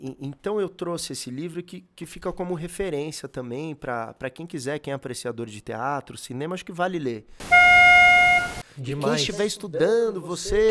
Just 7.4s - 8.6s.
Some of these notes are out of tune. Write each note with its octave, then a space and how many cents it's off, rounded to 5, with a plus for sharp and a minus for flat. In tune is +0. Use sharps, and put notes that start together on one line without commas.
F5 +40